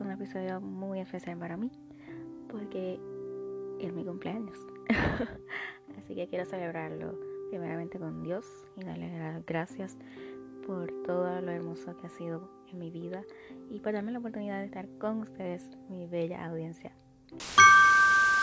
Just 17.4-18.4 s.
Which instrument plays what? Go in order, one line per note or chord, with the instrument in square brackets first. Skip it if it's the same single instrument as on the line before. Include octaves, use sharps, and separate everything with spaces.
[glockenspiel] D6 G6 C#7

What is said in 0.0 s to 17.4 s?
un episodio muy especial para mí porque es mi cumpleaños. Así que quiero celebrarlo primeramente con Dios y darle las gracias por todo lo hermoso que ha sido en mi vida y por darme la oportunidad de estar con ustedes, mi bella audiencia.